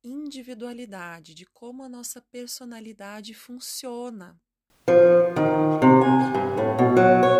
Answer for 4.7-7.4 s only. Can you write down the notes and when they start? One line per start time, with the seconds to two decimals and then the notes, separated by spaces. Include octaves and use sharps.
4.88 F3
5.36 D#3
5.82 C3
6.01 G#5
6.35 G2
6.57 A2
6.79 B2
6.97 F#3
7.23 C#5